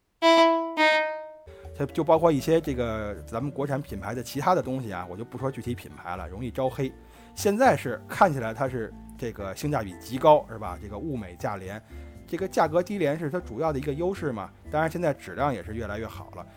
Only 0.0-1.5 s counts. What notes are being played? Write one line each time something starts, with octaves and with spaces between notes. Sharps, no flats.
E4
D#4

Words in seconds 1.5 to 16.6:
它就包括一些这个咱们国产品牌的其他的东西啊，我就不说具体品牌了，容易招黑。现在是看起来它是这个性价比极高，是吧？这个物美价廉，这个价格低廉是它主要的一个优势嘛。当然现在质量也是越来越好了。